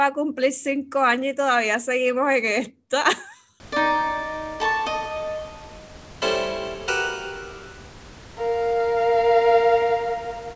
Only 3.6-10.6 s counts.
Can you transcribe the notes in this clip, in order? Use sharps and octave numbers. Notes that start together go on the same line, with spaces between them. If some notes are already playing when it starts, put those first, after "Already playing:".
D#4 D5
A4 A5 A#5 C#6
D#5
G3 A3 C#4 E4 A4 C5
F#4 G4 A#4 B4 E5
A#4 F5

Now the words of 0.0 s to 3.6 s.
va a cumplir cinco años y todavía seguimos en esta.